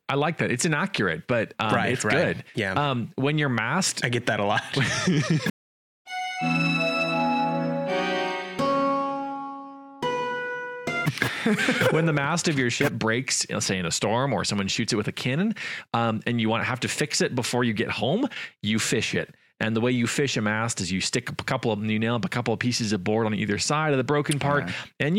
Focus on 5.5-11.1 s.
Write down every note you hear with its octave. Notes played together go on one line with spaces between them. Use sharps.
F#5 C7
E3 B3 C#4 E6
E5
G#5
C#5
F#3 D#4 F#4 G4 G6
C#4
B4
F5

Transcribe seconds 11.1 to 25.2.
when the mast of your ship breaks, you know, say in a storm or someone shoots it with a cannon, um, and you want to have to fix it before you get home, you fish it. And the way you fish a mast is you stick a couple of you nail up a couple of pieces of board on either side of the broken part, and